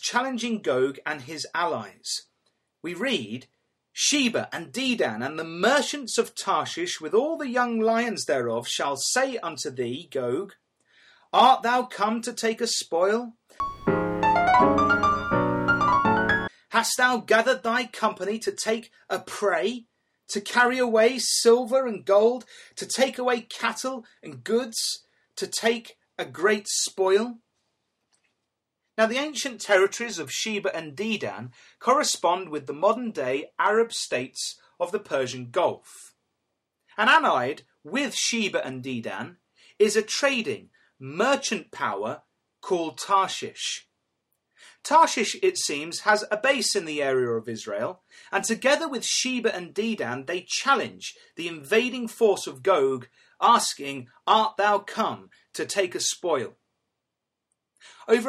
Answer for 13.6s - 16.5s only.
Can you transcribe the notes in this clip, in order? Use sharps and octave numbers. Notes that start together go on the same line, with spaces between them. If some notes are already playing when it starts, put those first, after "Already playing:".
Already playing: C#6
G#2 F3 G#3
A5
F5
F#5
B5
F#2 D3 G#3 C#4 C#6
D6
F6
D6
B2 F#3 B3 D4
F6
D6
B5
C#6
A2 F#3 A3 C#4 A5
F#6
G#6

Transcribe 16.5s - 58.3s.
Hast thou gathered thy company to take a prey? To carry away silver and gold? To take away cattle and goods? To take a great spoil? Now, the ancient territories of Sheba and Dedan correspond with the modern day Arab states of the Persian Gulf. And allied with Sheba and Dedan is a trading, merchant power called Tarshish. Tarshish, it seems, has a base in the area of Israel, and together with Sheba and Dedan, they challenge the invading force of Gog, asking, Art thou come to take a spoil? Over